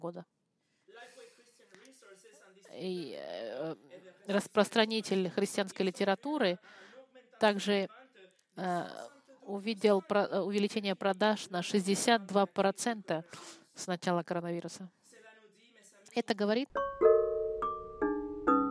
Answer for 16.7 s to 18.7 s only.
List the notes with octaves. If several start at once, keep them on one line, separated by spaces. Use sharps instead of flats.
C#5 C#6
F#4 A4 A#4 D#5
D6
D4 D#4 G#4
C#4 D#4 B4 D#6